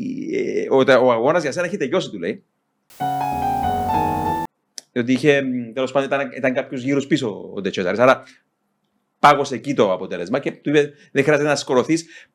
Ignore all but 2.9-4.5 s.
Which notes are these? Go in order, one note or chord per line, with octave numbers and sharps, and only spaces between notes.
C#3 F#5
G#5
E1
G5
F#1 F#5
A5
D#3 G#5
E3 A5